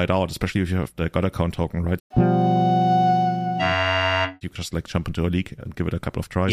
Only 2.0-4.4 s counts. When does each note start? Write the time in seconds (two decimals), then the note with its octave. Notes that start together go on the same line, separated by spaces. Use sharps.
2.16 B2 F3 G3 F#5
3.59 F#2 E5 A#5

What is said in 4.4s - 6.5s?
You just like jump into a league and give it a couple of tries.